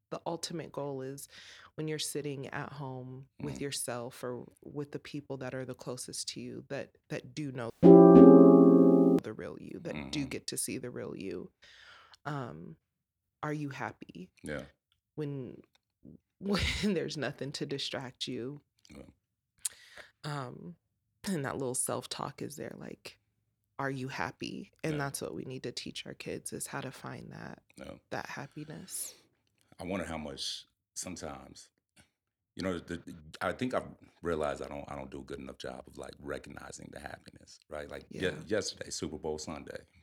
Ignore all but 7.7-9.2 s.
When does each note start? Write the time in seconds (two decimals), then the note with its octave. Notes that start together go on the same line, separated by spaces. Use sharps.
7.83 F3 C#4 E4 G4
8.14 A3 C4 C#4 G#4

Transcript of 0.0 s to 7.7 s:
The ultimate goal is when you're sitting at home with Mhm. yourself or with the people that are the closest to you that that do know